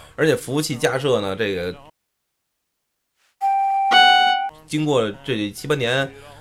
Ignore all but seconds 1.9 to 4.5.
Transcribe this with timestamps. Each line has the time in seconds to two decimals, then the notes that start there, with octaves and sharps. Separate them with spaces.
3.41 G5
3.91 F#5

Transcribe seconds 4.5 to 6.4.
经过这七八年，